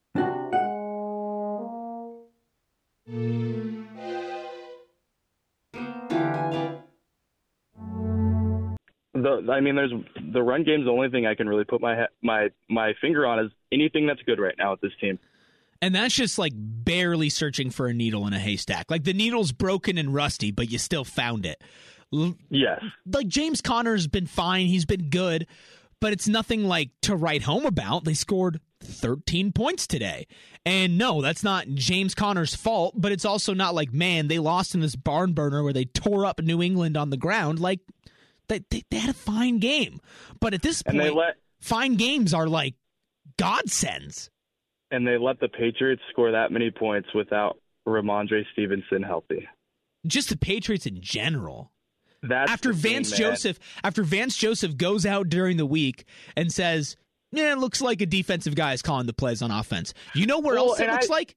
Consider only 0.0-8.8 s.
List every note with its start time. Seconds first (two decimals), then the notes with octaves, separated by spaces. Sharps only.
0.16 C3 D4 F#4
0.53 G#3 F#5
1.58 A#3
3.05 A#2 A#3 A4
3.45 A3
3.93 F4 B4 C5 D#5 G5
4.35 B4
5.74 A#3 B3 C5
6.10 D3 E3 F4 G4
6.34 G#5
6.51 C4 B4 D5 F5
7.76 F#2 A3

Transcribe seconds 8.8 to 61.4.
The I mean, there's the run game's the only thing I can really put my my my finger on is anything that's good right now with this team. And that's just like barely searching for a needle in a haystack. Like the needle's broken and rusty, but you still found it. Yes. Like James Conner's been fine. He's been good, but it's nothing like to write home about. They scored 13 points today. And no, that's not James Conner's fault, but it's also not like, man, they lost in this barn burner where they tore up New England on the ground. Like, they, they, they had a fine game. But at this point, let, fine games are like godsends. And they let the Patriots score that many points without Rhamondre Stevenson healthy. Just the Patriots in general. That's after Vance thing, Joseph after Vance Joseph goes out during the week and says, yeah, it looks like a defensive guy is calling the plays on offense. You know where well, else it looks I, like?